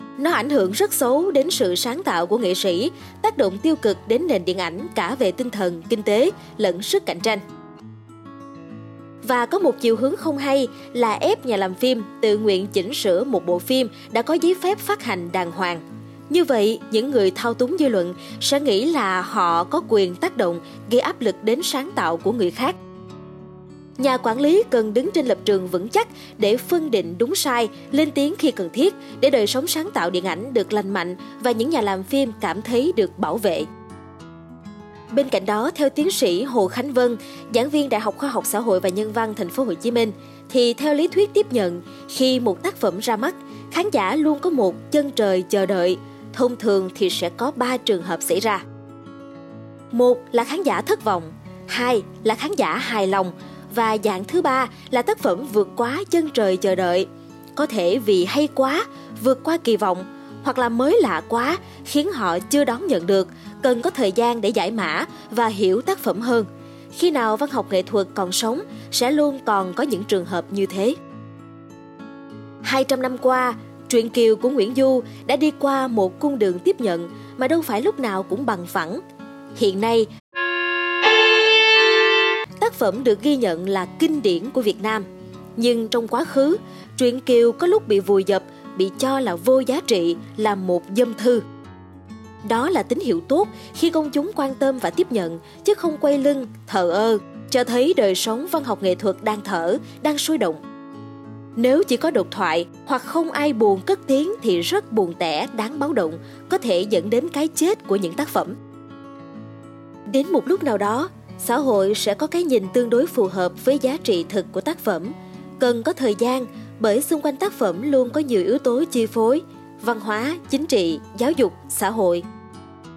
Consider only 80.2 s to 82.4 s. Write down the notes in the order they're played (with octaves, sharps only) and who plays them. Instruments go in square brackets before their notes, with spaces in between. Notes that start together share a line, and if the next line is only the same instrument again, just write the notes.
[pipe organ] F4 C#5
[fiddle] A4
[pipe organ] F4 G4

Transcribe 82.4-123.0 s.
tác phẩm được ghi nhận là kinh điển của Việt Nam– nhưng trong quá khứ, truyện Kiều có lúc bị vùi dập, bị cho là vô giá trị, là một dâm thư. Đó là tín hiệu tốt khi công chúng quan tâm và tiếp nhận, chứ không quay lưng, thờ ơ, cho thấy đời sống văn học nghệ thuật đang thở, đang sôi động. Nếu chỉ có độc thoại hoặc không ai buồn cất tiếng thì rất buồn tẻ, đáng báo động, có thể dẫn đến cái chết của những tác phẩm. Đến một lúc nào đó, xã hội sẽ có cái nhìn tương đối phù hợp với giá trị thực của tác phẩm– cần có thời gian bởi xung quanh tác phẩm luôn có nhiều yếu tố chi phối, văn hóa, chính trị, giáo dục, xã hội.